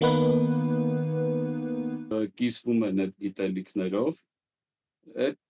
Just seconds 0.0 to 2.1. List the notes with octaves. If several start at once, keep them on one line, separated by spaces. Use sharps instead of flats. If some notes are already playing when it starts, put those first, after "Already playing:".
D#3 A#3 B3 D#4 B4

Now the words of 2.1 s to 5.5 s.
կիսվում են այդ գիտելիքներով այդ